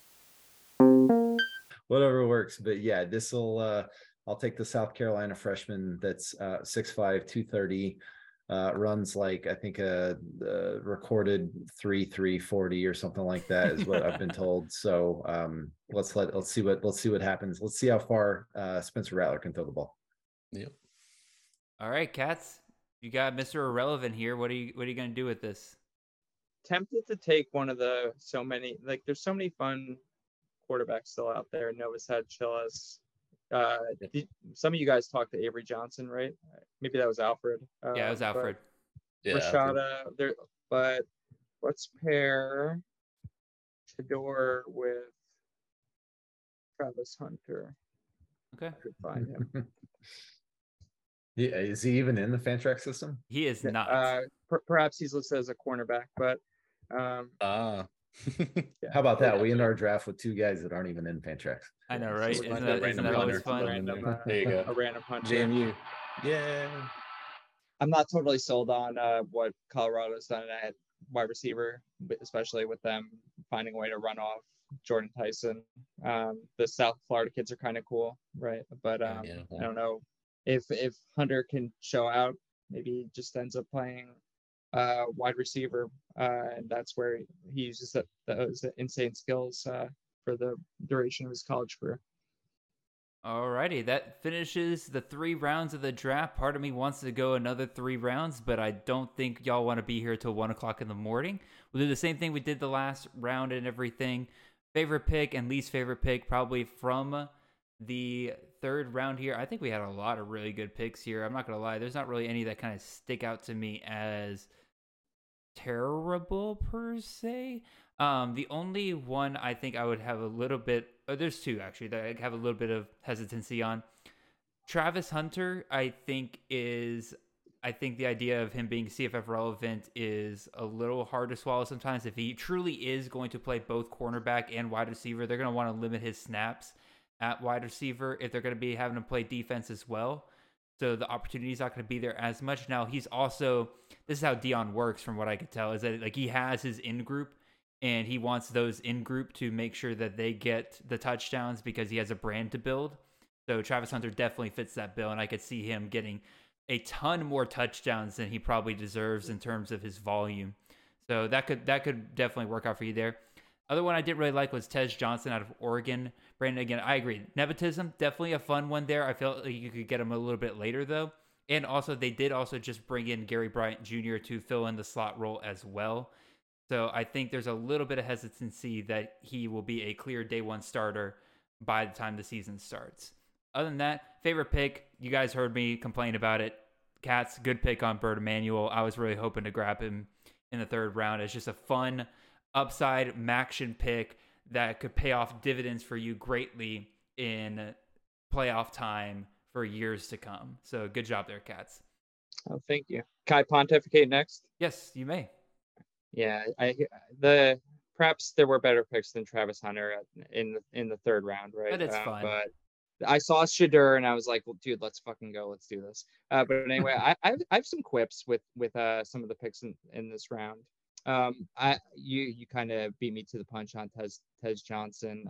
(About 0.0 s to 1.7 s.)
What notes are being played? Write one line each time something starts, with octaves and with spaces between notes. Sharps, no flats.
C3
A#3
G6